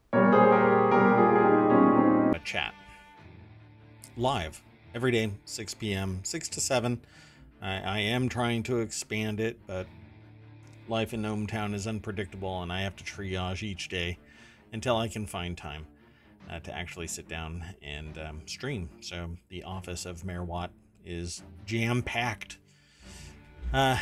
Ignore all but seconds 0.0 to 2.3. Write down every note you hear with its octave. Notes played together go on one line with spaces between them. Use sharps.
A#2 G3 A#4 C#5
G#4 C5
G4 A#4
A#2 G3 G4 A#4
F4 G#4
G#4
D#4 G4
A#2 G3 C#4 F4
C4 D#4